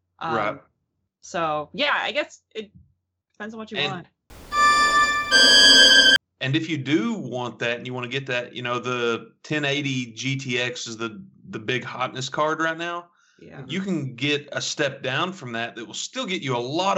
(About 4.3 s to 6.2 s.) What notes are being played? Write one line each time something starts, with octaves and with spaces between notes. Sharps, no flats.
D6 A6
G6 G#6